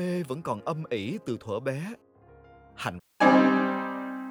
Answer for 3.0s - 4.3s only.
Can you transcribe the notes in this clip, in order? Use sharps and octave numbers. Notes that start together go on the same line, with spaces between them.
G3 C4 D#4 D5 G#5